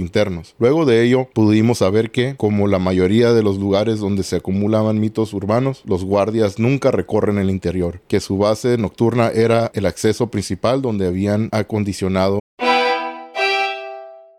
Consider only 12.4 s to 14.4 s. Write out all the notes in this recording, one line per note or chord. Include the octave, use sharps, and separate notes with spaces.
B3 E4 B4 G5
G4 E5 G5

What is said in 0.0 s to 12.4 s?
internos. Luego de ello pudimos saber que, como la mayoría de los lugares donde se acumulaban mitos urbanos, los guardias nunca recorren el interior, que su base nocturna era el acceso principal donde habían acondicionado